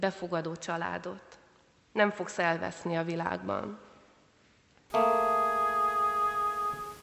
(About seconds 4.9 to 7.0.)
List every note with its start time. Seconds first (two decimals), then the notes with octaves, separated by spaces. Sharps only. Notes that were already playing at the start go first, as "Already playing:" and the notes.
4.94 A3 A#3 G#4